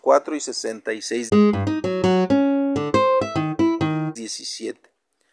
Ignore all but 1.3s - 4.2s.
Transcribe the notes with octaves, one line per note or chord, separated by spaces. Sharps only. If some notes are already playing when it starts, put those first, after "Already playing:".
G#3
G2
D#4
F#3
F#3
C#4
D3
C5
E5
D#3
E4
D#3